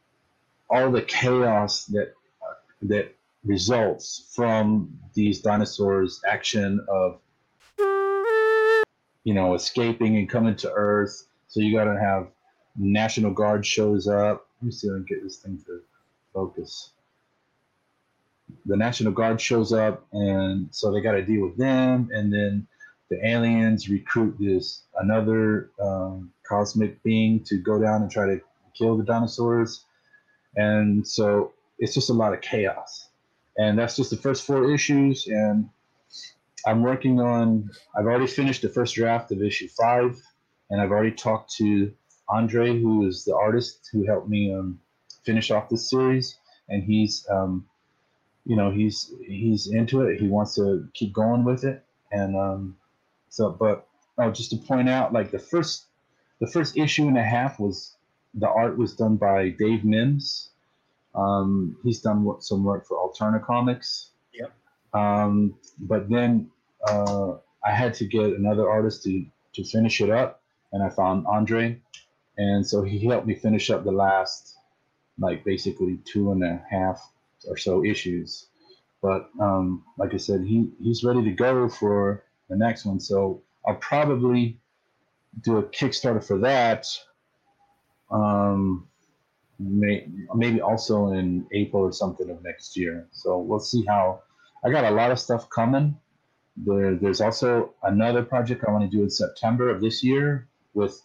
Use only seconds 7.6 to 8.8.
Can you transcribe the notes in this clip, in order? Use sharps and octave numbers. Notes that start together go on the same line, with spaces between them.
G#4
G4
A#4
A4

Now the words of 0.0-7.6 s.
all the chaos that uh, that results from these dinosaurs' action of,